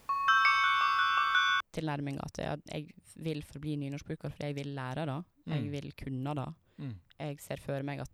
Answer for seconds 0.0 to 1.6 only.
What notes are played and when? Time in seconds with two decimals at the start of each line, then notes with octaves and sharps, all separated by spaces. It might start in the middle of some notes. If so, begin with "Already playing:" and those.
0.09 C#6
0.28 E6 G6
0.45 D6 C#7
0.64 F#6
0.81 D6
0.99 F#6
1.18 D6
1.35 F#6